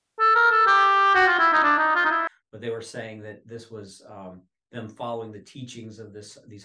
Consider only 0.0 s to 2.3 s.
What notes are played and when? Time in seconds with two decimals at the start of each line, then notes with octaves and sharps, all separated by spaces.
0.20 A4
0.36 A#4
0.51 A4
0.67 G4
1.15 F#4
1.27 F4
1.39 E4
1.53 D#4
1.63 D4
1.79 D#4
1.95 F4
2.05 D#4
2.11 E4